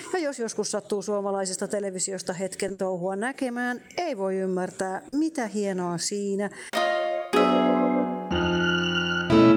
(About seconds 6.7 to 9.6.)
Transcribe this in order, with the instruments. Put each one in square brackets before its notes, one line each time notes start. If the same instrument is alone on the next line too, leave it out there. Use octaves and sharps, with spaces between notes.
[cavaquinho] F4 D#5 F5 [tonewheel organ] C#5
[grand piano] F#3 [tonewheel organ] B3 D4 C5 [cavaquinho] G#4 E5
[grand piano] F2 F3 D#4 [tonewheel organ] F6 F#6
[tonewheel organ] B2 D#5 [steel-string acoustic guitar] A3 C#4 E4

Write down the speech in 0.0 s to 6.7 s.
ja jos joskus sattuu suomalaisesta televisiosta hetken touhua näkemään, ei voi ymmärtää, mitä hienoa siinä,